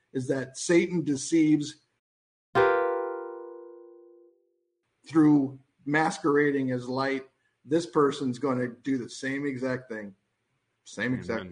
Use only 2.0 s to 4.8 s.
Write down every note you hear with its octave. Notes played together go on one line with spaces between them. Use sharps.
F4 G4 A#4 B4